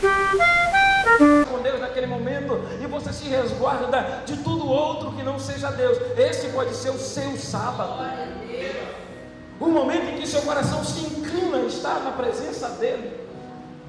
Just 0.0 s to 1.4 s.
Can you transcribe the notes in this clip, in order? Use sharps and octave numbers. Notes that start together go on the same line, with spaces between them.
G4
F5
G5
A#4
D4